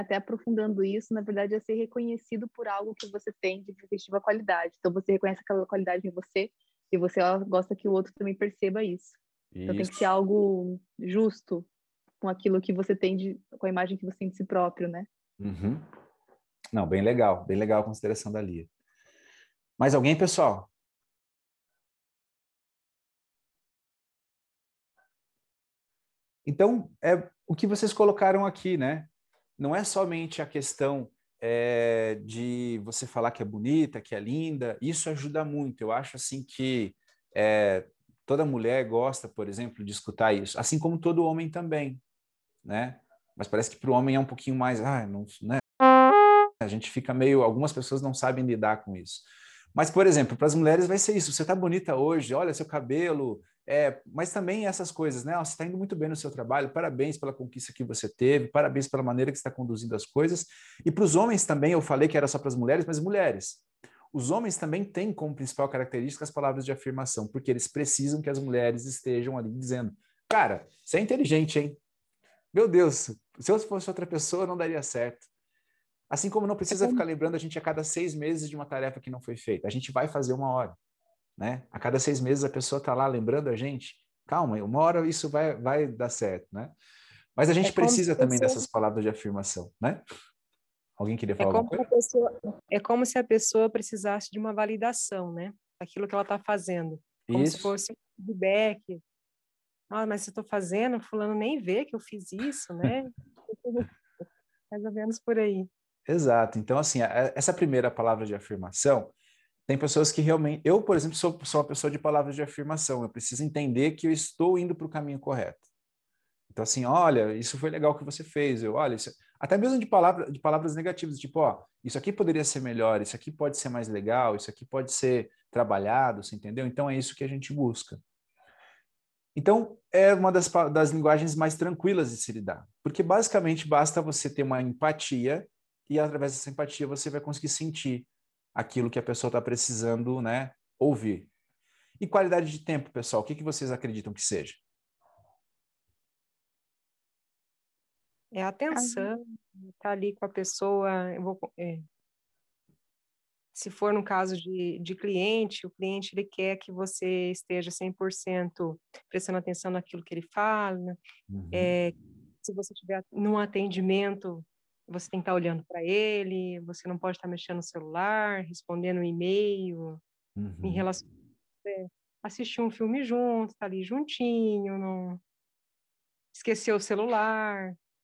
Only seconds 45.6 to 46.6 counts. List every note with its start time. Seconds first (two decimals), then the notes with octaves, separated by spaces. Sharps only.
45.81 C4
46.11 G#4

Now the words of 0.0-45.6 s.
Até aprofundando isso, na verdade, é ser reconhecido por algo que você tem de efetiva qualidade. Então, você reconhece aquela qualidade em você e você gosta que o outro também perceba isso. isso. Então tem que ser algo justo com aquilo que você tem de, com a imagem que você tem de si próprio, né? Uhum. Não, bem legal, bem legal a consideração da Lia. Mais alguém, pessoal? Então, é o que vocês colocaram aqui, né? Não é somente a questão é, de você falar que é bonita, que é linda, isso ajuda muito. Eu acho assim que é, toda mulher gosta, por exemplo, de escutar isso, assim como todo homem também, né? Mas parece que para o homem é um pouquinho mais, ah, não, né?